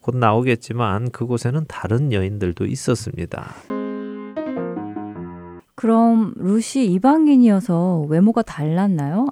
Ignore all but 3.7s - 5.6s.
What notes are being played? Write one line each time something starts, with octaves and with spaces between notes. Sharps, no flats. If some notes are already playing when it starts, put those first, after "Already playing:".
Already playing: G#3 C4
D#4
C4
F3 A#3
G#2
G#2
F2